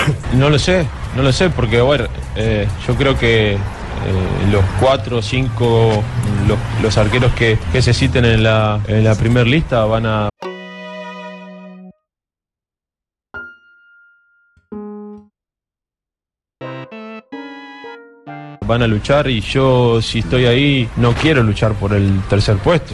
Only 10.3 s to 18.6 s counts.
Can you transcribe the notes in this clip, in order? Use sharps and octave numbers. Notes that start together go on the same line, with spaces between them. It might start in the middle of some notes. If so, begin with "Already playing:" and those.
F#3 F#4 B4 D#5 A#5
F6
G#3
C3 E4 B4 C5 D#5 A#5
A3 E5
C#4 D4 A#4 G#5 B5
A#4
D3 D4 F5 G5